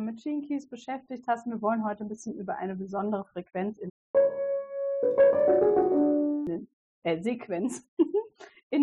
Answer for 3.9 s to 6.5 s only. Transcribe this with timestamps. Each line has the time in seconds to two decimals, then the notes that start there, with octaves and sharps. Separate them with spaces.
4.15 C#5
5.03 B4
5.18 C#5
5.33 D5
5.48 F#4
5.61 G#4
5.76 F#4
5.92 D4